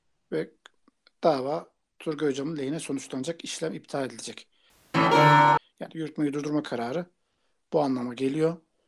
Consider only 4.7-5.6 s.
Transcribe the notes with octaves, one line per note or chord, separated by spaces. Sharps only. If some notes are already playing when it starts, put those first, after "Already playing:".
F2 A2 E3
D3 A#4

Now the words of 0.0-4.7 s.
ve dava Turgay Hocam'ın lehine sonuçlanacak, işlem iptal edilecek.